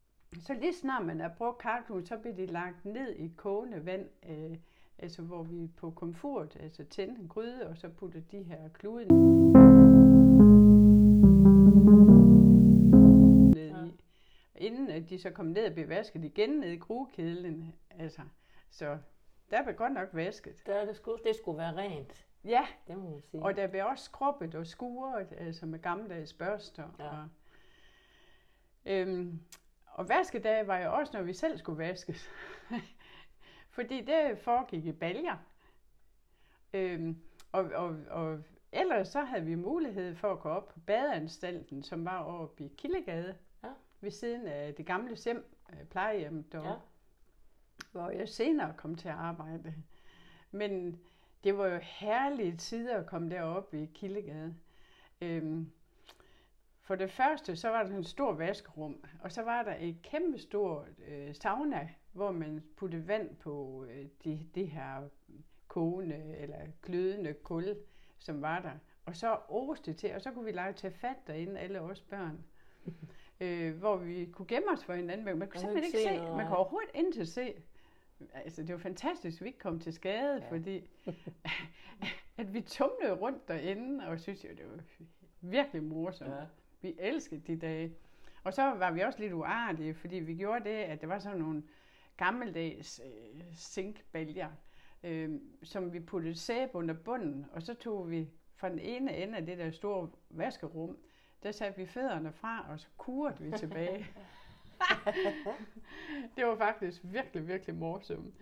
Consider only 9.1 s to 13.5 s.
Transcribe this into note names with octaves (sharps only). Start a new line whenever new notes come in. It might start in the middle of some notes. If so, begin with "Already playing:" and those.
Already playing: G2 E3 C4 E4
C2 C3 E3 G#3 C4
C2 A#2 G#3
C#2 C#3 E3 G3
G3
G#3
G#3
C#2 C3 E3 G3 A#3
C#2 C3 E3 G#3 C4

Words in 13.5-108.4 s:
ned Ja. i. Inden at de så kom ned og blev vasket igen ned i gruekedlen. Altså, så der blev godt nok vasket. Der er det, skulle, det skulle være rent, Ja, det må man sige. og der blev også skrubbet og skuret, altså med gammeldags børster. Ja. Og, øhm, og vaskedage var jo også, når vi selv skulle vaskes. Fordi det foregik i baljer. Øhm, og, og, og ellers så havde vi mulighed for at gå op på badeanstalten, som var oppe i Kildegade, Ja. ved siden af det gamle Sim øh, plejehjem deroppe, Ja. ja. hvor jeg senere kom til at arbejde. Men det var jo herlige tider at komme derop i Kildegade. Øhm, for det første, så var der en stor vaskerum, og så var der et kæmpe stort øh, sauna, hvor man puttede vand på øh, de, de her kogende eller glødende kul, som var der. Og så oste til, og så kunne vi lege til fat derinde, alle os børn. øh, hvor vi kunne gemme os for hinanden, men man kunne simpelthen ikke se se, man kunne overhovedet ikke se. Altså, det var fantastisk, at vi ikke kom til skade, Ja. fordi at vi tumlede rundt derinde, og synes jo, det var virkelig morsomt. Ja. Vi elskede de dage. Og så var vi også lidt uartige, fordi vi gjorde det, at der var sådan nogle gammeldags øh, zinkbælger, øh, som vi puttede sæbe under bunden, og så tog vi fra den ene ende af det der store vaskerum, der satte vi fødderne fra, og så kurede vi tilbage. det var faktisk virkelig, virkelig morsomt.